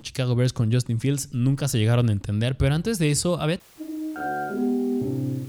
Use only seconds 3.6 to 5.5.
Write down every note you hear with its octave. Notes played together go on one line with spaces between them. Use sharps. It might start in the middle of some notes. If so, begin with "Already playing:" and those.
D#4
D2 F#5 F6 G6
G#3 B3 G4
A2 C3 D4